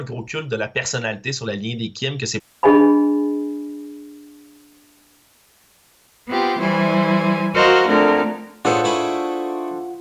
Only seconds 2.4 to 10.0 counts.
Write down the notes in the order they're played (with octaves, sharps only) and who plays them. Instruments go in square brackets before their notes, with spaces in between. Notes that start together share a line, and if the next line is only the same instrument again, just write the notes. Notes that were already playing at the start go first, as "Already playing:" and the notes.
[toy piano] D4 G#4 D#5 G#5 B5
[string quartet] B3 C4 F4 G4
E3 G3 E4 C5 G#5
F#4 A#4 C5 D#5 F5
F2 D3 A3 A#4
[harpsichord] A2 B3 G#4 [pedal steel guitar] D4 A4 C5 [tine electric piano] F4 F#5
[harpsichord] A3 E4 G#4